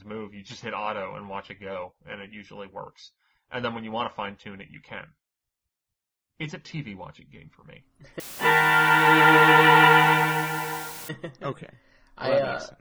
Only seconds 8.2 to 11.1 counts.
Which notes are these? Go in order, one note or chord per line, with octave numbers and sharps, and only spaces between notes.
D#3 A#4 F#5 G5 A5 B5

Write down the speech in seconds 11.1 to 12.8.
okay, I Well, that uh.